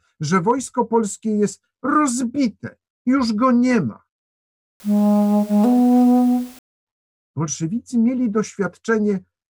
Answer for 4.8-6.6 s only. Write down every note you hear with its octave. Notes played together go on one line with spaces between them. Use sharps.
G#3
G#3
B3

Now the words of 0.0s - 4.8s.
że wojsko polskie jest rozbite, już go nie ma.